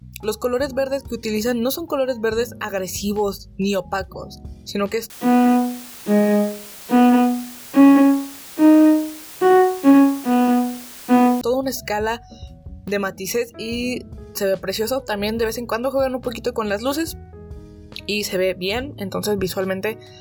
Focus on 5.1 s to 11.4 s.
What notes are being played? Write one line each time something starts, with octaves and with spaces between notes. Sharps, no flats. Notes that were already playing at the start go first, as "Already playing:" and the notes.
B3
G#3
B3
C#4
D#4
F#4
C#4
B3
B3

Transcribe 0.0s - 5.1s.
los colores verdes que utilizan no son colores verdes agresivos ni opacos, sino que es